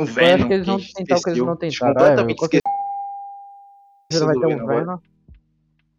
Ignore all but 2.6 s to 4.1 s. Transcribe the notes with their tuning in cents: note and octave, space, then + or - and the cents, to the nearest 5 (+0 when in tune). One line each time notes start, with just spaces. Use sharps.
G5 +35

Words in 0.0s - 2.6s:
acho Venom, que eles vão tentar o que eles não tentaram. É, vai ter